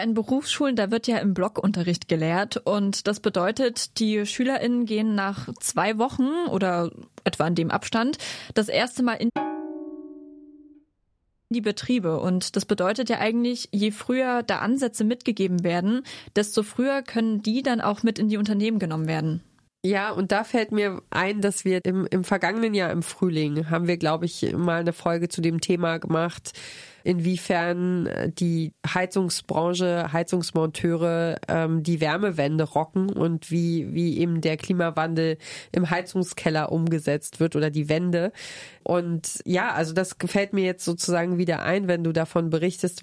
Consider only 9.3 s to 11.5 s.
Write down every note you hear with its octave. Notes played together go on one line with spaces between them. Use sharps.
D4 D#4 F#4 D5 F#5 G#5